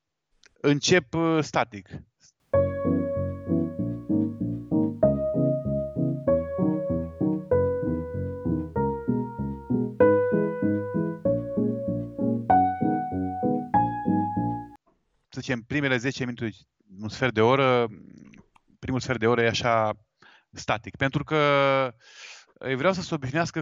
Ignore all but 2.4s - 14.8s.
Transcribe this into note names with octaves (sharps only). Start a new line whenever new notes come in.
F#1 C#5
F#2 E3 B3
F#1
F#2 E3 B3
A#1
G#2 D#3 A#3 C#4
A#1
G#2 D#3 A#3 C#4
C#2 D#5
C#3 E3 B3
C#2
C#3 E3 B3
E2 C#5
D#3 F#3
E2
D#3 F#3
F#1 B4
E2 D#3
F#1
E2 D#3
C#2 A#4
B2 G#3
C#2
B2 G#3
G#2 B4
E3 G#3
G#2
E3 G#3
A#1 C#5
A#2 G#3 C#4
A#1
A#2 G#3 C#4
F#2 F#5
D#3 G#3 B3
F#2
D#3 G#3 B3
A#1 G#5
G#2 F#3 B3
A#1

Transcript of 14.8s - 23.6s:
Să zicem, primele 10 minute, un sfert de oră, primul sfert de oră e așa static. Pentru că îi vreau să se obișnuiască